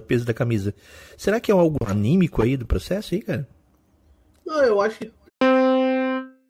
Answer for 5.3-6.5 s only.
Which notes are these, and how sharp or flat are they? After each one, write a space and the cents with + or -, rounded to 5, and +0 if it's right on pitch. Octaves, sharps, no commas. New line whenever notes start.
C4 -10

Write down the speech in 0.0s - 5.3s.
peso da camisa. Será que é algo anímico aí do processo aí, cara? Não, eu acho que,